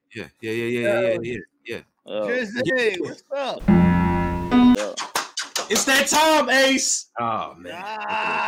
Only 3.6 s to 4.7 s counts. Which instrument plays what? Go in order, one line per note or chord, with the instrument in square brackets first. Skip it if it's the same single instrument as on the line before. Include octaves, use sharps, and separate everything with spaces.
[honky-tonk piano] F2
B3